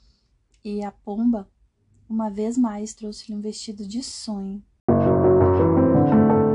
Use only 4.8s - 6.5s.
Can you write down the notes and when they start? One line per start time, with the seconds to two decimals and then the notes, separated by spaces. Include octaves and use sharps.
4.88 F#1
5.06 F#2
5.24 F#3
5.40 F#2
5.59 E3
5.77 C4
5.94 D3
6.12 A3
6.30 A4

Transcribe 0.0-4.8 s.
E a pomba, uma vez mais, trouxe-lhe um vestido de sonho,